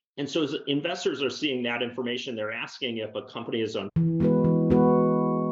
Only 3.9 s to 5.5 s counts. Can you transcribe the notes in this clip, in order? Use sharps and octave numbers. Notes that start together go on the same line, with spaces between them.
E3
G#3 B3 F#4 B4
E3
G#3 B3 F#4 B4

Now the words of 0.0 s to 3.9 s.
And so as investors are seeing that information, they're asking if a company is on